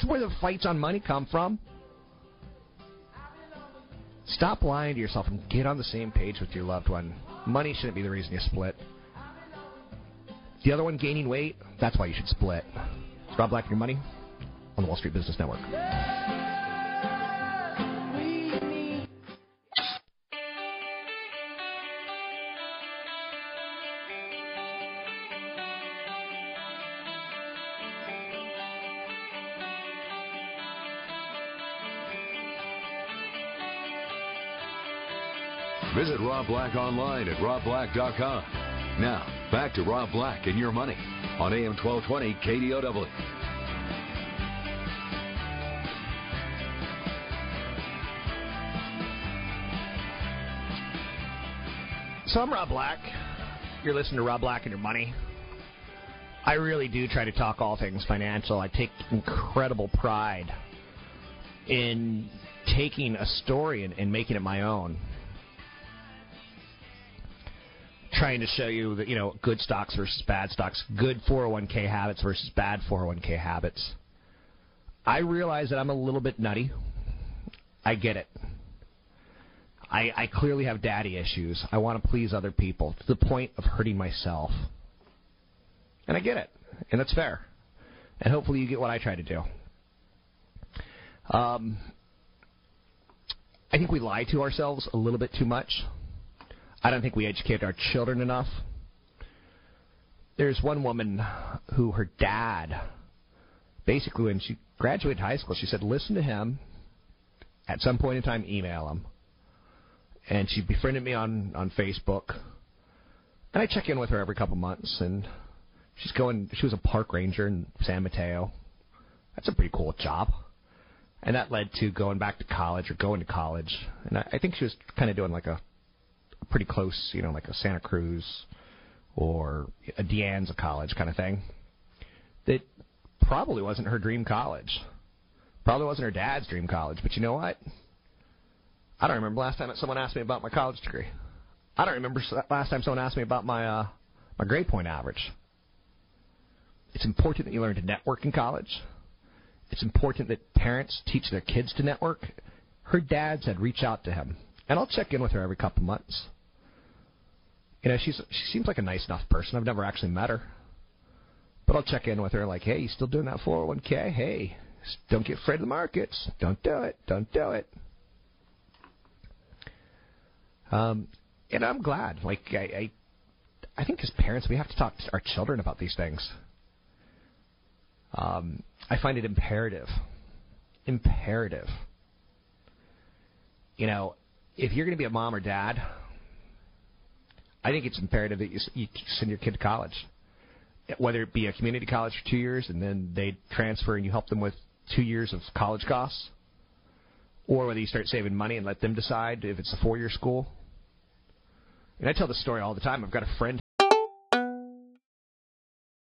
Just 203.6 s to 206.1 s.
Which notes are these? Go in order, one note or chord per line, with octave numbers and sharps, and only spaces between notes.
G4
A4
B3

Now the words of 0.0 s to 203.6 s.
where the fights on money come from. Stop lying to yourself and get on the same page with your loved one. Money shouldn't be the reason you split. The other one gaining weight, that's why you should split. It's Rob Black your money on the Wall Street Business Network. Visit Rob Black online at robblack.com. Now, back to Rob Black and your money on AM 1220 KDOW. So I'm Rob Black. You're listening to Rob Black and Your Money. I really do try to talk all things financial. I take incredible pride in taking a story and, and making it my own. Trying to show you that, you know, good stocks versus bad stocks, good 401k habits versus bad 401k habits. I realize that I'm a little bit nutty. I get it. I, I clearly have daddy issues. I want to please other people to the point of hurting myself. And I get it. And that's fair. And hopefully you get what I try to do. Um, I think we lie to ourselves a little bit too much. I don't think we educate our children enough. There's one woman who her dad, basically when she graduated high school, she said, listen to him. At some point in time, email him and she befriended me on on Facebook. And I check in with her every couple months, and she's going. She was a park ranger in San Mateo. That's a pretty cool job. And that led to going back to college or going to college. And I, I think she was kind of doing like a, a pretty close, you know, like a Santa Cruz or a De Anza college kind of thing. That probably wasn't her dream college. Probably wasn't her dad's dream college. But you know what? I don't remember last time that someone asked me about my college degree. I don't remember last time someone asked me about my uh, my grade point average. It's important that you learn to network in college. It's important that parents teach their kids to network. Her dad said reach out to him, and I'll check in with her every couple months. You know, she's she seems like a nice enough person. I've never actually met her, but I'll check in with her like, hey, you still doing that 401k? Hey, don't get afraid of the markets. Don't do it. Don't do it. Um, and I'm glad. Like I, I, I think as parents, we have to talk to our children about these things. Um, I find it imperative, imperative. You know, if you're going to be a mom or dad, I think it's imperative that you, you send your kid to college, whether it be a community college for two years and then they transfer and you help them with two years of college costs, or whether you start saving money and let them decide if it's a four-year school. And I tell this story all the time. I've got a friend